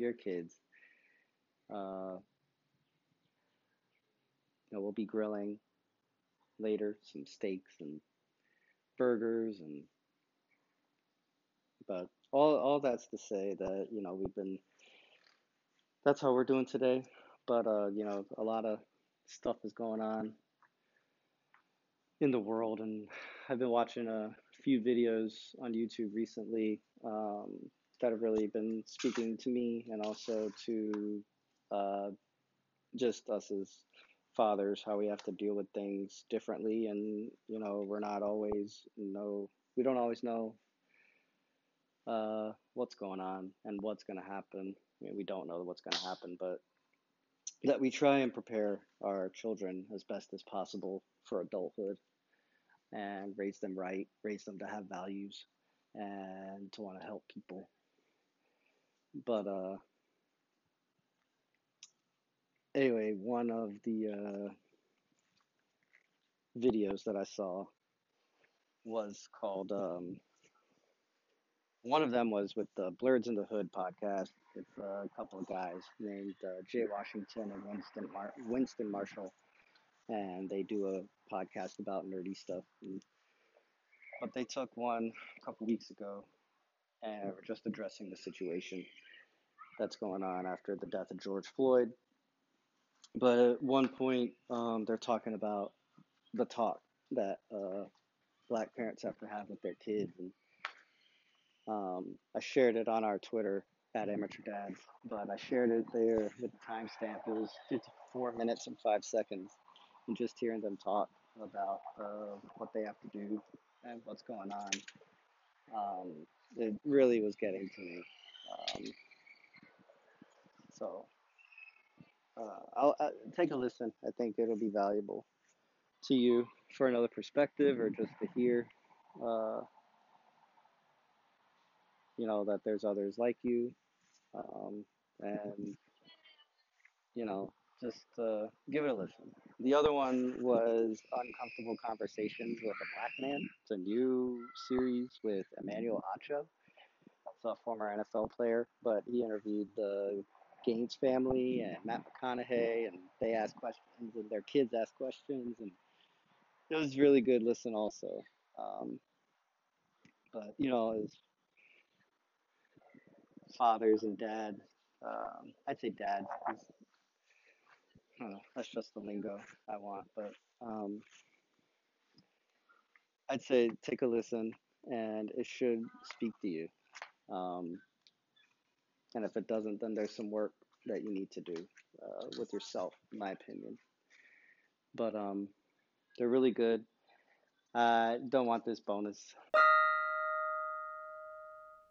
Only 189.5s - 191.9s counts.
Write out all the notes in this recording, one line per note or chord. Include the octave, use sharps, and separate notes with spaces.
D#5 D#6 F6 B6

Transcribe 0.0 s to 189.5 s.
your kids? Uh, you know, we'll be grilling later some steaks and burgers and but all all that's to say that you know we've been that's how we're doing today but uh you know a lot of stuff is going on in the world and I've been watching a few videos on YouTube recently um, that have really been speaking to me and also to uh, just us as fathers how we have to deal with things differently. And you know we're not always know we don't always know uh, what's going on and what's going to happen. I mean, we don't know what's going to happen but that we try and prepare our children as best as possible for adulthood and raise them right raise them to have values and to want to help people. But uh anyway one of the uh videos that I saw was called um, one of them was with the Blurs in the Hood podcast. It's a couple of guys named uh, Jay Washington and Winston Mar- Winston Marshall, and they do a podcast about nerdy stuff. And, but they took one a couple weeks ago, and were just addressing the situation that's going on after the death of George Floyd. But at one point, um, they're talking about the talk that uh, black parents have to have with their kids. And um, I shared it on our Twitter at Amateur Dads, but I shared it there with the timestamp. It was 54 minutes and five seconds. And just hearing them talk about uh, what they have to do and what's going on, um, it really was getting to me. Um, so uh, I'll, I'll take a listen. I think it'll be valuable to you for another perspective or just to hear, uh, you know, that there's others like you. Um, and, you know, just uh, give it a listen. The other one was Uncomfortable Conversations with a Black Man. It's a new series with Emmanuel Acho. It's a former NFL player, but he interviewed the Gaines family and Matt McConaughey, and they asked questions, and their kids asked questions, and it was really good listen also. Um, but you know, as fathers and dads, um, I'd say don't know, that's just the lingo I want, but um, I'd say take a listen, and it should speak to you. Um, and if it doesn't, then there's some work that you need to do uh, with yourself, in my opinion. But um, they're really good. I don't want this bonus